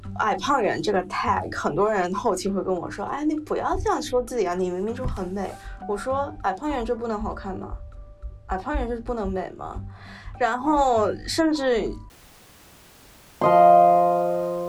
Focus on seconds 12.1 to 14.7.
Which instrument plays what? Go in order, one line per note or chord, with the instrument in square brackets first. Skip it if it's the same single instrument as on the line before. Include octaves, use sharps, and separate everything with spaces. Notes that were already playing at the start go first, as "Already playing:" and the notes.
[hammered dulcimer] F3 D#5 C6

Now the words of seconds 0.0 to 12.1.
“矮胖人”这个 tag，很多人后期会跟我说：“哎，你不要这样说自己啊，你明明就很美。” 我说：“矮胖人就不能好看吗？矮胖人就是不能美吗？”然后甚至。